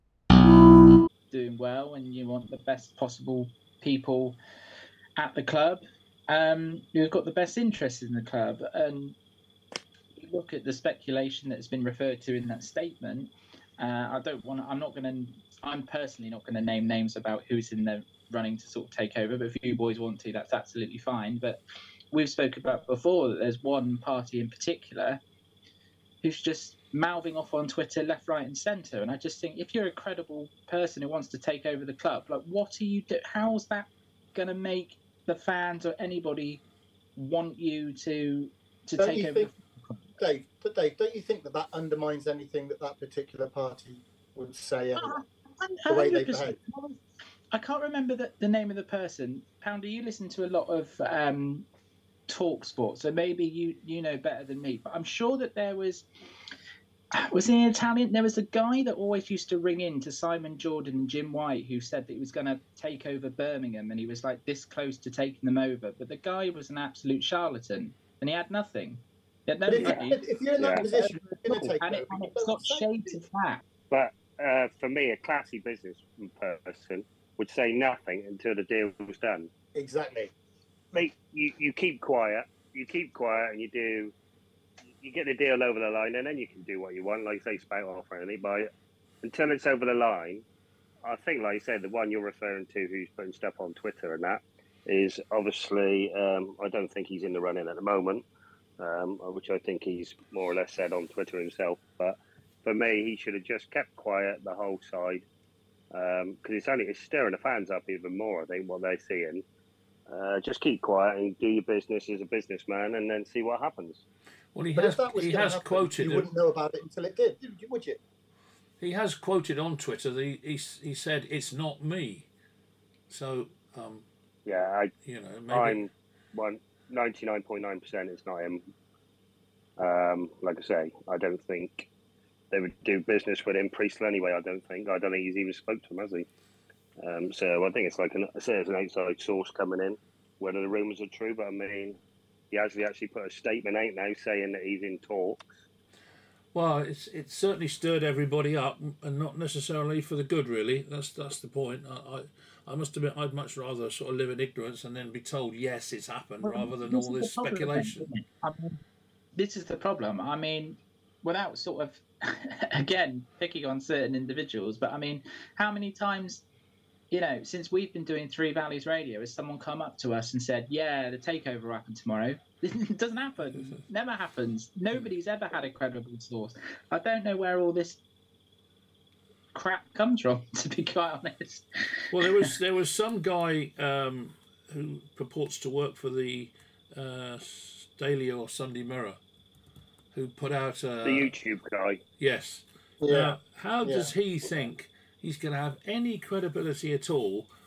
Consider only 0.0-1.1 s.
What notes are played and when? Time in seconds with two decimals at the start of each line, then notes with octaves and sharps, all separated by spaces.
0.30 B1
0.44 E4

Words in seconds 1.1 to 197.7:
doing well, and you want the best possible people at the club. Um, who've got the best interest in the club, and look at the speculation that's been referred to in that statement. Uh, I don't want. I'm not going to. I'm personally not going to name names about who's in the running to sort of take over. But if you boys want to, that's absolutely fine. But we've spoken about before that there's one party in particular who's just mouthing off on Twitter left, right, and centre. And I just think if you're a credible person who wants to take over the club, like what are you do? How's that going to make the fans or anybody want you to to Don't take you over? think- Dave, but Dave, don't you think that that undermines anything that that particular party would say? Anyway? The way they 100%. I can't remember the, the name of the person. Pounder, you listen to a lot of um, talk sport, so maybe you you know better than me. But I'm sure that there was was he an Italian? There was a guy that always used to ring in to Simon Jordan and Jim White, who said that he was going to take over Birmingham, and he was like this close to taking them over. But the guy was an absolute charlatan, and he had nothing. He had no But if, if you're in that Yeah. position, you're going to take and, over. it, and you it's don't got say shades of that. But uh, for me, a classy business person would say nothing until the deal was done. Exactly. Mate, you, you keep quiet, you keep quiet, and you do. You get the deal over the line, and then you can do what you want, like say spout off or anything. But until it's over the line, I think, like you said, the one you're referring to, who's putting stuff on Twitter and that, is obviously. Um, I don't think he's in the running at the moment, um, which I think he's more or less said on Twitter himself. But for me, he should have just kept quiet the whole side because it's only it's stirring the fans up even more. I think what they're seeing. Uh, just keep quiet and do your business as a businessman, and then see what happens. Well, he But has if that was he has happen, quoted you wouldn't know about it until it did, did would you? he has quoted on Twitter. The, he he said it's not me. So um, Yeah, I, you know maybe I'm one ninety nine point nine percent. It's not him. Um, like I say, I don't think they would do business with him. Priestnall anyway. I don't think. I don't think he's even spoke to him, has he? Um, so I think it's like an, I say it's an outside source coming in. Whether the rumours are true, but I mean, he actually actually put a statement out now saying that he's in talks. Well, it's it certainly stirred everybody up, and not necessarily for the good. Really, that's that's the point. I, I, I must admit, I'd much rather sort of live in ignorance and then be told yes, it's happened, rather than all this the problem, speculation. I mean, this is the problem. I mean, without sort of, again, picking on certain individuals, but I mean, how many times, you know, since we've been doing Three Valleys Radio, has someone come up to us and said, yeah, the takeover will happen tomorrow? it doesn't happen. Never happens. Nobody's ever had a credible source. I don't know where all this crap comes from, to be quite honest. Well, there was there was some guy um, who purports to work for the uh, Daily or Sunday Mirror, who put out a The YouTube guy. yes. Yeah. Now, how Yeah. does he think he's going to have any credibility at all